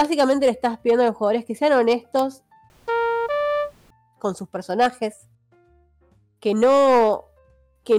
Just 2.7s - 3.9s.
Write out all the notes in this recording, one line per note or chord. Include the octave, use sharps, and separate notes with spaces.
A#4
D5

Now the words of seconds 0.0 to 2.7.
básicamente le estás pidiendo a los jugadores que sean honestos